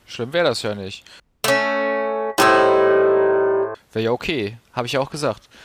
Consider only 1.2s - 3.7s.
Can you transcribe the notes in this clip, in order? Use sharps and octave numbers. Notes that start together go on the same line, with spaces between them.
A3 C#4
A2 G3 D#4 E4 C5